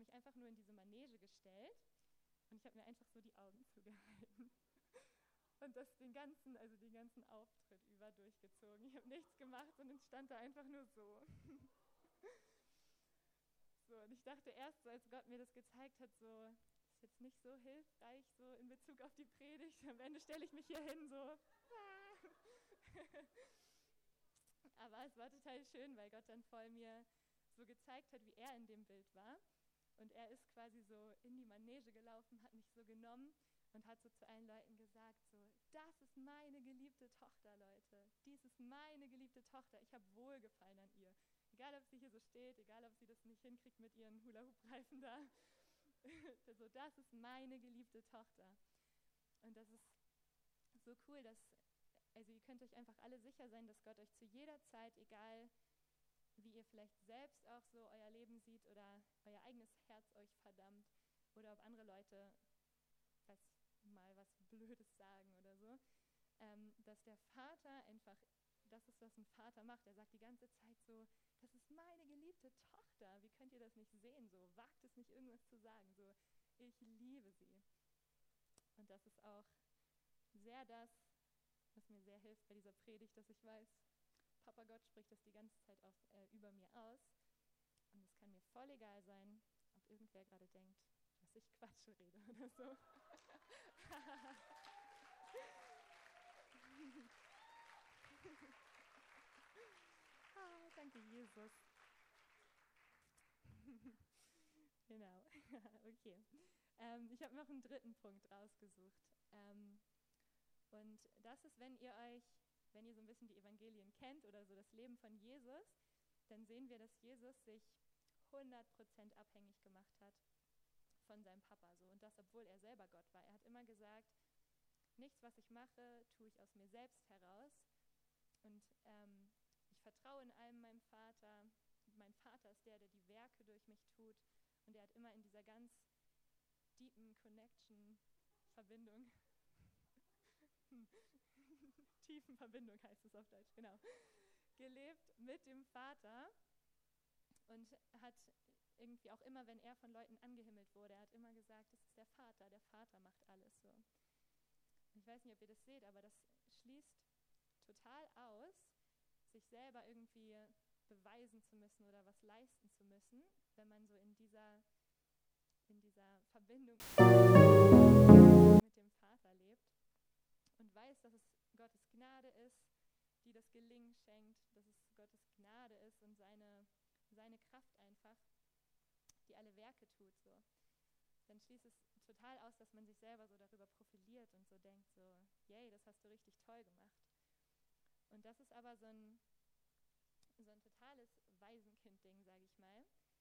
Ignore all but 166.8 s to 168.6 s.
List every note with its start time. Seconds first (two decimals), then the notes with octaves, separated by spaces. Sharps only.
166.98 A#2 F#3 D5
167.35 G#2 D#3 G3 C#5
167.71 E2 B2 G#3
168.09 F2 D3 F3 G#3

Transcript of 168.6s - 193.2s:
mit dem Vater lebt und weiß, dass es Gottes Gnade ist, die das Gelingen schenkt, dass es Gottes Gnade ist und seine, seine Kraft einfach, die alle Werke tut, so. Dann schließt es total aus, dass man sich selber so darüber profiliert und so denkt, so, yay, das hast du richtig toll gemacht. Und das ist aber so ein, so ein totales Waisenkind-Ding, sage ich mal,